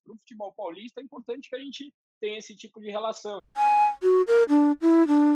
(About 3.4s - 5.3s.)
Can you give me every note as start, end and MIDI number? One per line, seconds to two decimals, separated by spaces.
3.57 3.86 80
4.03 4.22 66
4.28 4.43 70
4.49 4.72 62
4.82 5.06 64
5.08 5.32 62